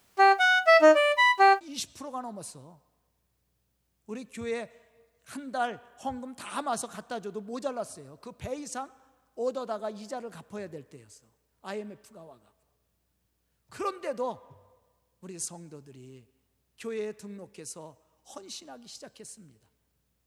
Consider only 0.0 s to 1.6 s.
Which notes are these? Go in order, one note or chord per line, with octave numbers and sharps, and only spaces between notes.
G4
F#5
E5
D#4
D5
B5
G4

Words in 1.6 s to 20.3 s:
20%가 넘었어. 우리 교회 한달 헌금 다 마서 갖다 줘도 모자랐어요. 그배 이상 얻어다가 이자를 갚아야 될 때였어. IMF가 와가고. 그런데도 우리 성도들이 교회에 등록해서 헌신하기 시작했습니다.